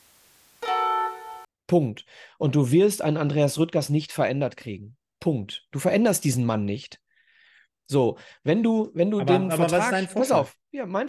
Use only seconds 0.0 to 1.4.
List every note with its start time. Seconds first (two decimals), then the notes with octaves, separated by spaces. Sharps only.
0.62 A#4
0.65 A4
0.68 F#4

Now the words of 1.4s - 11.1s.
Punkt. Und du wirst einen Andreas Rüttgers nicht verändert kriegen. Punkt. Du veränderst diesen Mann nicht. So, wenn du, wenn du aber, den aber Vertrag, was ist pass auf, ja, mein